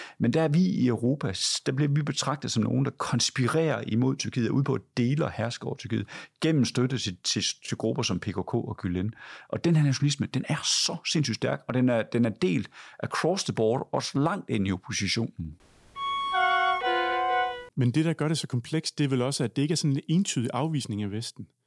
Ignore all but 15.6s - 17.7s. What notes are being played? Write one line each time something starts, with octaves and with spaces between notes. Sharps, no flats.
C#6
F#4 F5 F#5
F4 B4 C5 F#5
B4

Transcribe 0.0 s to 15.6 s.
Men der er vi i Europa, der bliver vi betragtet som nogen, der konspirerer imod Tyrkiet, ud på at dele og herske over Tyrkiet, gennem støtte til, til, til grupper som PKK og Gülen. Og den her nationalisme, den er så sindssygt stærk, og den er, den er delt across the board, også langt ind i oppositionen.